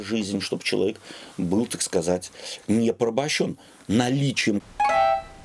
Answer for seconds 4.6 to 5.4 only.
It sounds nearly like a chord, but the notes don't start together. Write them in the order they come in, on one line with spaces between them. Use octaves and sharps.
G#5 C#6 E5 G5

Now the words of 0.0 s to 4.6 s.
жизнь, чтобы человек был, так сказать, не порабощен наличием